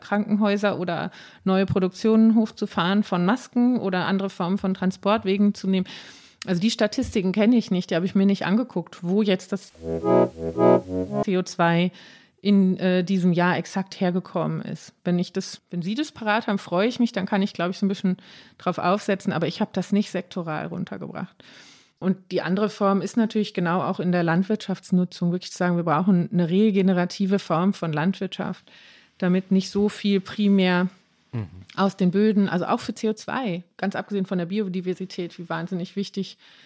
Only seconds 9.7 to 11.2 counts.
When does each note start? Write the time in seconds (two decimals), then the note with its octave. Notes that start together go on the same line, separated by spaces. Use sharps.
9.76 E2
10.02 B2 F#3 E4 G#4
10.28 E2
10.54 B2 F#3 E4 G#4
10.81 F#2
11.06 C#3 G#3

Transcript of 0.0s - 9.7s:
Krankenhäuser oder neue Produktionen hochzufahren von Masken oder andere Formen von Transportwegen zu nehmen. Also die Statistiken kenne ich nicht, die habe ich mir nicht angeguckt, wo jetzt das